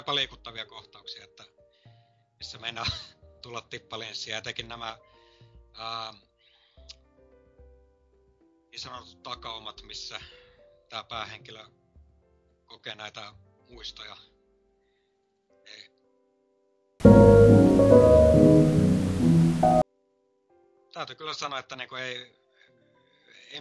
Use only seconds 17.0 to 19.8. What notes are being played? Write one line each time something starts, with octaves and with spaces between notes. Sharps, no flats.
G#1 A#4 C#5
G#2 F#3 C#4
C#5
D#2 B4 D#5
D#3 G#3 B3
F#2
E3 B3
D#5 F#5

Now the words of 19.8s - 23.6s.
Täytyy kyllä sanoa, että niinku ei, ei